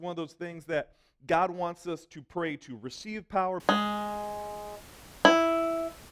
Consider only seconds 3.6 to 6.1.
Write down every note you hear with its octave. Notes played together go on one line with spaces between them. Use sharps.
G#3
E4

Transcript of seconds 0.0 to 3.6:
one of those things that God wants us to pray to receive power,